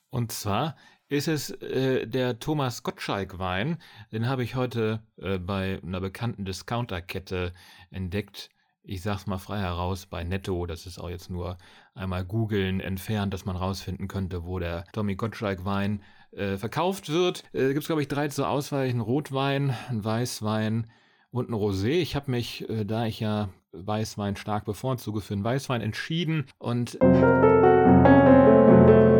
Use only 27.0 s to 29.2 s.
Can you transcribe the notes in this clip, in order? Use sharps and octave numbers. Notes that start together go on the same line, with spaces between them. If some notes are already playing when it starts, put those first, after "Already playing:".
F2 C3 F#3 C5
A#4
A4
F#4
F2 C3 F#3
C#4
C4
A3
F2 C3 F#3 A3
A3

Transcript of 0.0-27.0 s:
Und zwar ist es äh, der Thomas Gottschalk Wein. Den habe ich heute äh, bei einer bekannten Discounterkette entdeckt. Ich sag's mal frei heraus, bei Netto, das ist auch jetzt nur einmal googeln entfernt, dass man rausfinden könnte, wo der Tommy Gottschalk Wein äh, verkauft wird. Äh, gibt's glaube ich drei zur Auswahl, ein Rotwein, ein Weißwein und ein Rosé. Ich habe mich, äh, da ich ja Weißwein stark bevorzuge, für einen Weißwein entschieden und